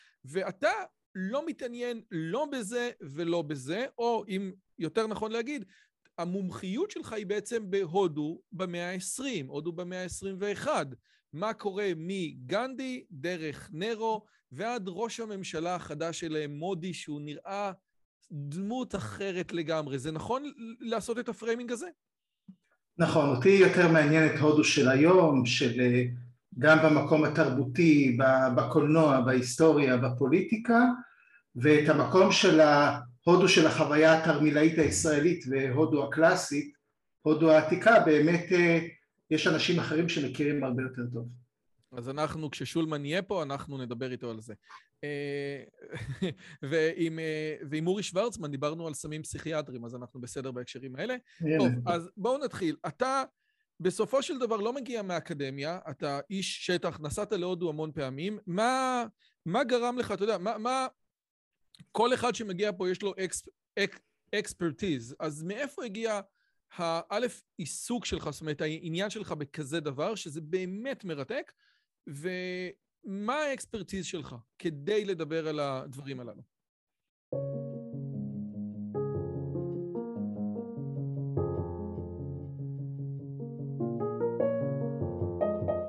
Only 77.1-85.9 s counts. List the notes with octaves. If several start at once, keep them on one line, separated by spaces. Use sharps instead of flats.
C#3 C#5
A#3
A#3
C#3
G#2
G#2
G#2
G#2
C#3 G#4
F2
C#3
F3
F3
A#3
G#2
G#2
A#3
C#3
C#3
C#3
F2 G#4
F2
G#3
F2
C#3
C#3
C#3
C#3
C#3
C#3
A#3
C#3
A#2 F4
A#2 G#4
F3 A#4
A#2 C#5
C#3
A#3
F2
F2
G#3 D#5
F2
D#5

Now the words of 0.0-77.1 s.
ואתה לא מתעניין לא בזה ולא בזה, או אם יותר נכון להגיד, המומחיות שלך היא בעצם בהודו במאה ה-20, הודו במאה ה-21. מה קורה מגנדי, דרך נרו, ועד ראש הממשלה החדש שלהם, מודי, שהוא נראה דמות אחרת לגמרי. זה נכון לעשות את ה framing הזה? נכון, אותי יותר מעניין את הודו של היום, של אה, גם במקום התרבותי, בקולנוע, בהיסטוריה, בפוליטיקה, ואת המקום של ההודו של החוויה התרמילאית הישראלית והודו הקלאסית, הודו העתיקה, באמת אה, יש אנשים אחרים שמכירים הרבה יותר טוב. אז אנחנו, כששולמן יהיה פה, אנחנו נדבר איתו על זה. אה, ועם, אה, ועם אורי שוורצמן דיברנו על סמים פסיכיאטריים, אז אנחנו בסדר בהקשרים האלה. טוב, אז בואו נתחיל. אתה בסופו של דבר לא מגיע מהאקדמיה, אתה איש שטח, נסעת להודו המון פעמים. מה, מה גרם לך, אתה יודע, מה, מה... כל אחד שמגיע פה יש לו ex, ex, expertise, אז מאיפה הגיע האלף עיסוק שלך, זאת אומרת, העניין שלך בכזה דבר, שזה באמת מרתק, ומה ה expertise שלך כדי לדבר על הדברים הללו?